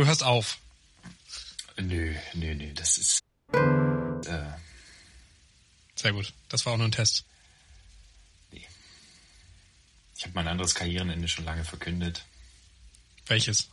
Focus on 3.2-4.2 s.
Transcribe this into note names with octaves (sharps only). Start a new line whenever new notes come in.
E2 D3 B4 C5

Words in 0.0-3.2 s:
Du hörst auf. Nö, nö, nö, das ist.